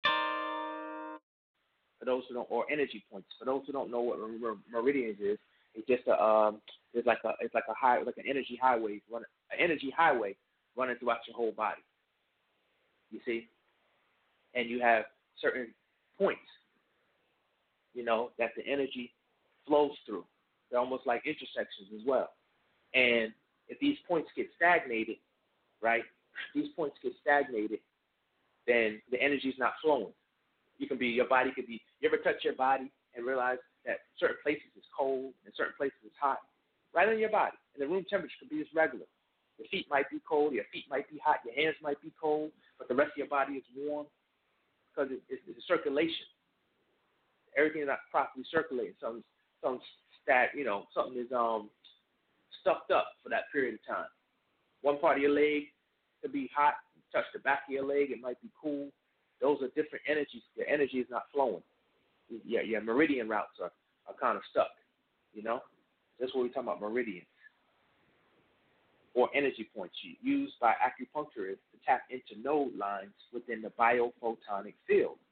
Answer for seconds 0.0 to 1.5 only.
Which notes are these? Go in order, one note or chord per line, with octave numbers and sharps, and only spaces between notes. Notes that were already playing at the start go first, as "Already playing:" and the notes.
D#4 A#4 C5 D5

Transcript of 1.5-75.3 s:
for those who don't, or energy points, for those who don't know what meridians is, it's just a um, it's like a it's like a high like an energy highway run an energy highway running throughout your whole body. You see, and you have certain points, you know, that the energy flows through. They're almost like intersections as well. And if these points get stagnated, right? These points get stagnated, then the energy is not flowing. You can be your body could be. You ever touch your body and realize that certain places is cold and certain places is hot, right on your body, and the room temperature could be as regular. Your feet might be cold, your feet might be hot, your hands might be cold, but the rest of your body is warm because it, it's, it's circulation. Everything is not properly circulating. Some some stat, you know, something is um stuffed up for that period of time. One part of your leg could be hot. touch the back of your leg, it might be cool. Those are different energies. Your energy is not flowing. Yeah, your meridian routes are, are kind of stuck. You know, that's what we're talking about meridians or energy points used by acupuncturists to tap into node lines within the biophotonic field